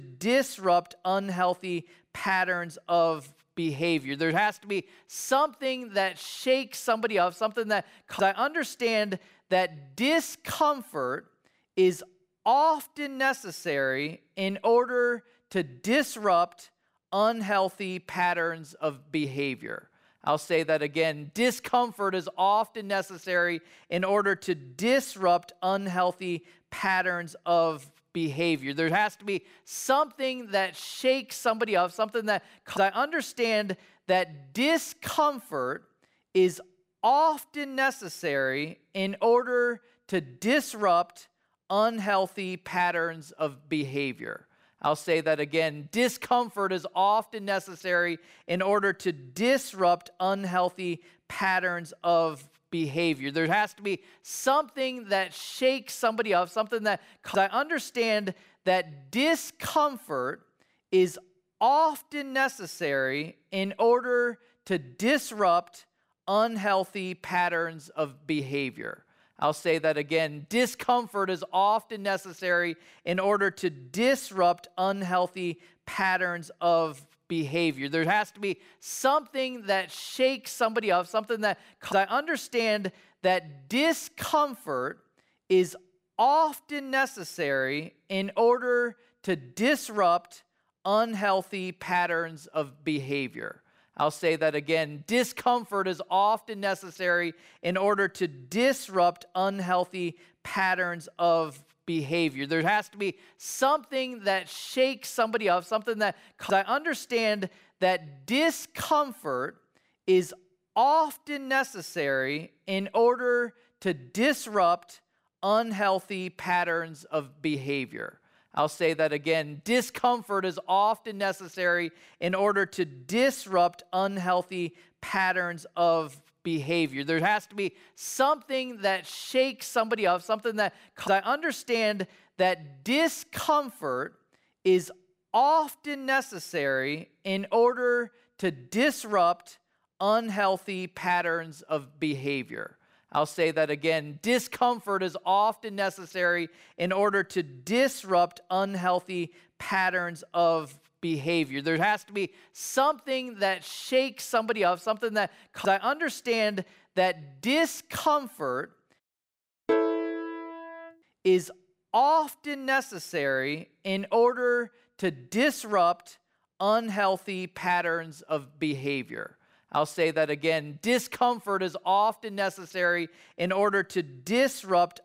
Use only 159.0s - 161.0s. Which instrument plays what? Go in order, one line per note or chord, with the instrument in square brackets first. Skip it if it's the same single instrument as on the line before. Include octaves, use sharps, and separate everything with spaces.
[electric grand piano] E4 [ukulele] A4 C5 C#5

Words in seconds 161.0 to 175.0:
is often necessary in order to disrupt unhealthy patterns of behavior. I'll say that again. Discomfort is often necessary in order to disrupt